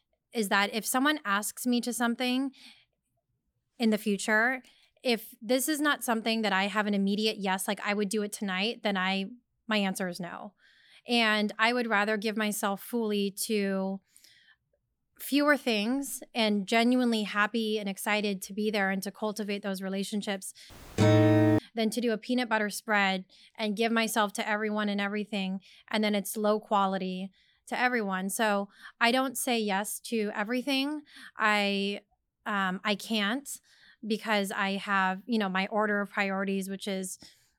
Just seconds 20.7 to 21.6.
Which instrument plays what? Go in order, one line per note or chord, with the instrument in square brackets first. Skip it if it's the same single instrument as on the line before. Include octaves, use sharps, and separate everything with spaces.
[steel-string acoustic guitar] A2 A3 D#4